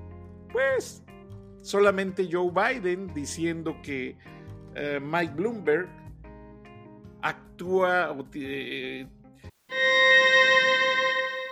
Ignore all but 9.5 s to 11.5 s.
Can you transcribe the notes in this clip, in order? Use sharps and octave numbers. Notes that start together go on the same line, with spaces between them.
C5 A#6